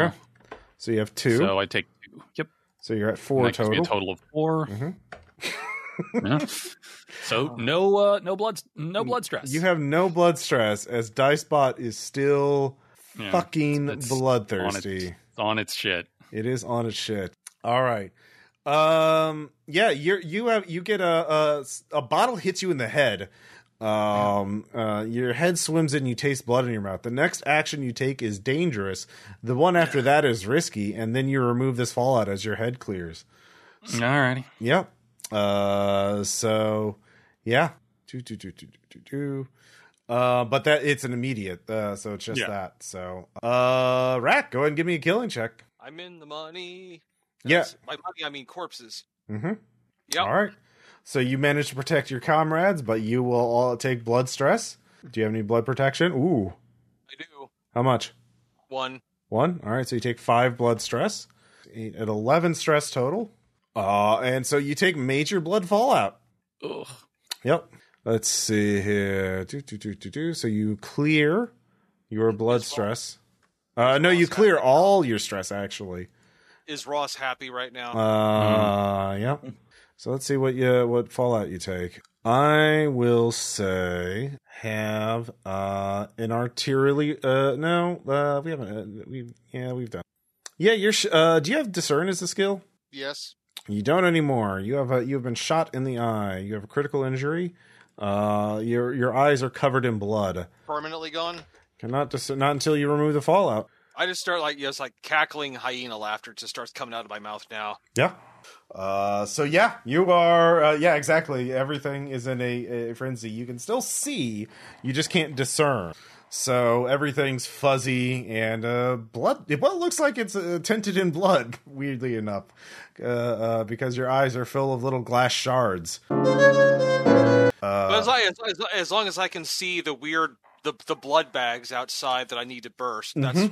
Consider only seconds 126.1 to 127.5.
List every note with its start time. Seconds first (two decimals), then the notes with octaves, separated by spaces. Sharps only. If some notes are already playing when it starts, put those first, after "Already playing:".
Already playing: C#3 F3 A3 D4 F4
126.24 C5
126.37 C#5
126.51 C#5
126.78 C5
127.05 A#2 G3 A#3 C#4 E4 B4
127.15 C5
127.25 B4